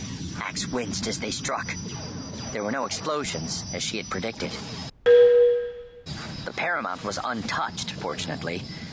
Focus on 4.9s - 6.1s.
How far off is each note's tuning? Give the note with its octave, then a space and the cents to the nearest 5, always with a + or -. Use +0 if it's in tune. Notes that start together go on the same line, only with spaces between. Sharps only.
B4 -40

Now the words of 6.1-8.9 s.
The Paramount was untouched, fortunately,